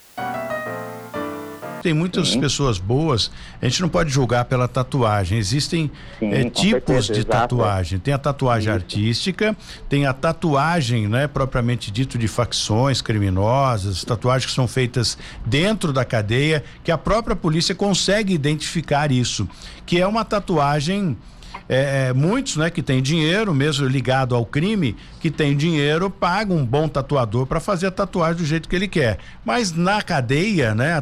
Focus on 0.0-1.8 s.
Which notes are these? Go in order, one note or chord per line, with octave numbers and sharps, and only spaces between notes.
B2 G3 A#3 C#4 F#5
E5
D#5
A#2 F3 A3 C4
G2 E3 A3 D4 D5
C#3 F3 A#3 D#4